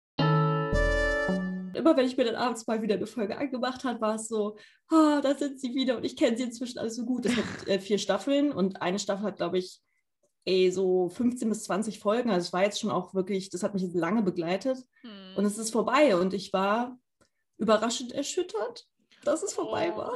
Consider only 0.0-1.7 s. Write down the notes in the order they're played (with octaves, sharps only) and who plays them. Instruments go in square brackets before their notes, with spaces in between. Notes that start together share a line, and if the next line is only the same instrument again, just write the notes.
[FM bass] D#3 [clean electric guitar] C#4 E4 A4
[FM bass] E1 [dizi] D5
[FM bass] F#3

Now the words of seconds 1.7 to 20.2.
immer wenn ich mir dann abends mal wieder eine Folge angemacht habe, war es so, ah, da sind sie wieder und ich kenne sie inzwischen alles so gut. Es hat äh, vier Staffeln und eine Staffel hat, glaube ich, ey, so 15 bis 20 Folgen. Also es war jetzt schon auch wirklich, das hat mich lange begleitet. Hm. Und es ist vorbei. Und ich war überraschend erschüttert, dass es vorbei oh, war.